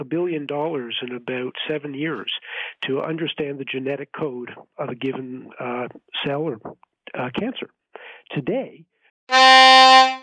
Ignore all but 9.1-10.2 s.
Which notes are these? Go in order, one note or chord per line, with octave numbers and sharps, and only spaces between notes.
C4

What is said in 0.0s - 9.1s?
a billion dollars in about seven years to understand the genetic code of a given uh, cell or uh, cancer. Today,